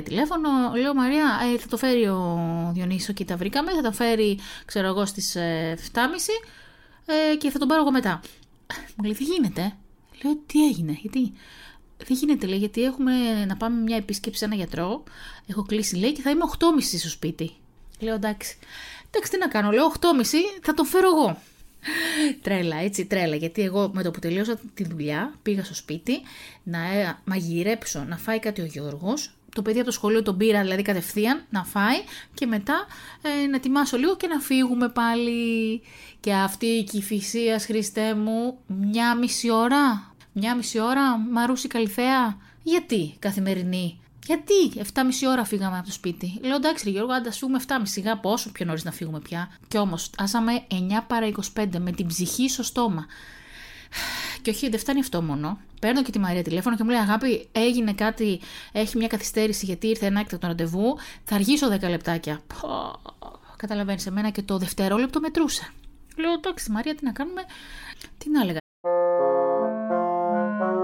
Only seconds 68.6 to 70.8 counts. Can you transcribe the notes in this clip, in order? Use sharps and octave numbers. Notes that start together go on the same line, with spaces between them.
F3
C#3
A3
F3
G#3
F#3